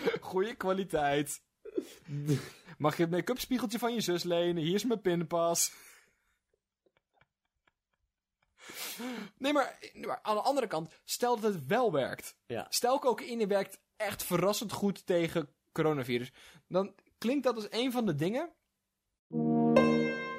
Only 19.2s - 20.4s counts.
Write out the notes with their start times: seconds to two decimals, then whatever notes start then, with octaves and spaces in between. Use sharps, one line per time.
19.33 D#3 F#3 A#3
19.76 C5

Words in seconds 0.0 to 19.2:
Goeie kwaliteit. Mag je het make-up spiegeltje van je zus lenen? Hier is mijn pinpas. Nee maar, aan de andere kant, stel dat het wel werkt. Ja. Stel cocaïne werkt echt verrassend goed tegen coronavirus. Dan klinkt dat als een van de dingen